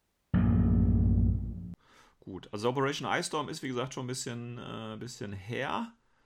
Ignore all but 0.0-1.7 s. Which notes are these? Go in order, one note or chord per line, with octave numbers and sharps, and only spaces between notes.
A#1 F#2 A2